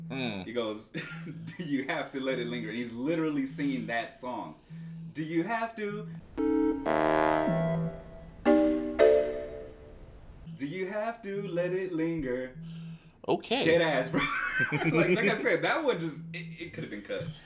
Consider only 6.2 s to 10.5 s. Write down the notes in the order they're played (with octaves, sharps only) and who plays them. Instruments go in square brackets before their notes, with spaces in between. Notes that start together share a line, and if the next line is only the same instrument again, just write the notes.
[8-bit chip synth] C#4 D#4 A4
[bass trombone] D#2 [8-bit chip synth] E5
[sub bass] E3
[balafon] B3 D#4 G4 D5
F#4 A4 C5 D5 E5